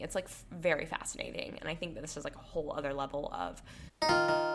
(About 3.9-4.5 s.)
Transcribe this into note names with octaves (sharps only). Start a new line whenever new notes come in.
D#4
D#3 F4
D#3